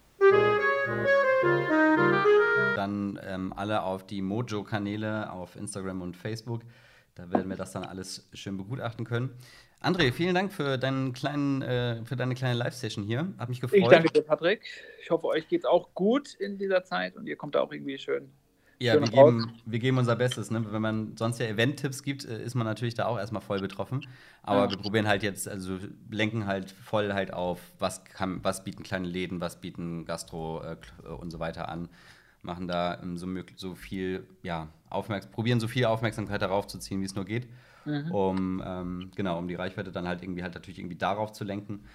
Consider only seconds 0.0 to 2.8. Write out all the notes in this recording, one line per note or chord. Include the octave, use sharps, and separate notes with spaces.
G4
C2 A#2 G#3 G#4
C#5
C2 A#2 G#3
C#5
C5
D#2 C#3 G3 F4
D#4
D#2 C#3 G3 F4
G4
G#4
A#4
C3 G3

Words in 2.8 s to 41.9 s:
Dann ähm, alle auf die Mojo-Kanäle auf Instagram und Facebook. Da werden wir das dann alles schön begutachten können. André, vielen Dank für, deinen kleinen, äh, für deine kleine Live-Session hier. Hat mich gefreut. Ich danke dir, Patrick. Ich hoffe, euch geht es auch gut in dieser Zeit und ihr kommt da auch irgendwie schön. Ja, schön wir geben, wir geben unser Bestes. Ne? Wenn man sonst ja Event-Tipps gibt, äh, ist man natürlich da auch erstmal voll betroffen. Aber Ja. wir probieren halt jetzt, also lenken halt voll halt auf, was, kann, was bieten kleine Läden, was bieten Gastro äh, äh, und so weiter an. Machen da ähm, so, so viel, ja, aufmerks probieren so viel Aufmerksamkeit darauf zu ziehen, wie es nur geht. Mhm. Um, ähm, genau, um die Reichweite dann halt irgendwie halt natürlich irgendwie darauf zu lenken.